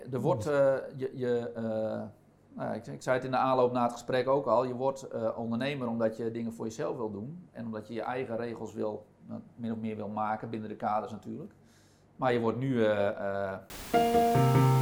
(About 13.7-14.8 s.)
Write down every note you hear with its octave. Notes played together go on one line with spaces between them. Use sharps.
A#3 F5
A#3
C3
C3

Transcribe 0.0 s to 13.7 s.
Er wordt, uh, je, je nou, ik, ik, zei het in de aanloop na het gesprek ook al. Je wordt ondernemer omdat je dingen voor jezelf wil doen. En omdat je je eigen regels wil min of meer wil maken, binnen de kaders natuurlijk. Maar je wordt nu, uh, uh,